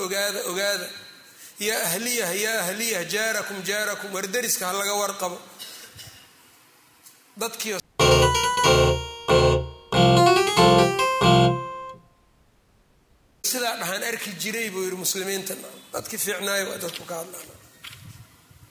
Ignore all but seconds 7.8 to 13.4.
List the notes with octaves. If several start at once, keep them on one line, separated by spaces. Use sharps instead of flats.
D2 C3 D#3 A#4
A#4
B4
A#4
B4
B4
D2 C3 D#3 A#4
D2 C3 D#3
C2 C3 F3
F4
F#4
G4
G#4
C2 C3 F3 A4
G4
C5
C2 C3 F3